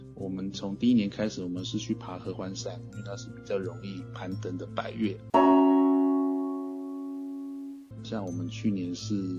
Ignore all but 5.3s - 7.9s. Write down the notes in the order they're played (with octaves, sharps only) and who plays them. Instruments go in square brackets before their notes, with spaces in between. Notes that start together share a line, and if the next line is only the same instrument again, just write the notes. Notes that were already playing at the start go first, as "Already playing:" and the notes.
[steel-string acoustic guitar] C#4 F#4 E5 A#5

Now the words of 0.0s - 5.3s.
我们从第一年开始，我们是去爬合欢山，因为它是比较容易攀登的百越。